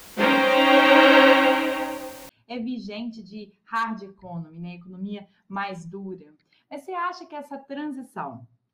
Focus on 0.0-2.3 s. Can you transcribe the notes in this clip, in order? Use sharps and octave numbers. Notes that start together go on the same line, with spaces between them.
C#4 D#4 C5 G5 A#5